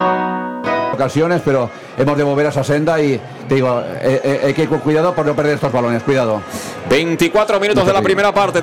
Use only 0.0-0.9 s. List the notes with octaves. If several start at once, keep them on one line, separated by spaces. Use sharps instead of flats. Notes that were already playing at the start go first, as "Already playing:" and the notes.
Already playing: F#3 B3 D#4 F#4
B3 E4 B4 D#5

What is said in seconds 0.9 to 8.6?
ocasiones, pero hemos de volver a esa senda y te digo, eh, eh, hay que ir con cuidado por no perder estos balones, cuidado. 24 minutos de la primera parte.